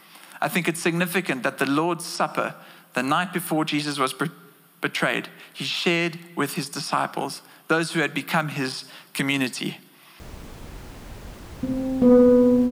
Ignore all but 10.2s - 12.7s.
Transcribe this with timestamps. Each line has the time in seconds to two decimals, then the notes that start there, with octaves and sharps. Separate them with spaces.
11.63 C4
12.02 B3